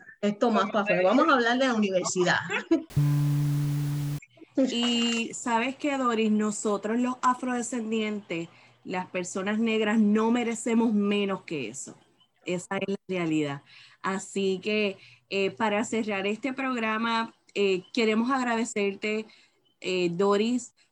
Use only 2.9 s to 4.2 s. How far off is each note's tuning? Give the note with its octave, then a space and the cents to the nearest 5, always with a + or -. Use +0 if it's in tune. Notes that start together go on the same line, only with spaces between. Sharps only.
D3 -20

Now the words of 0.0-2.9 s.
esto más para afuera. Vamos a hablar de la universidad.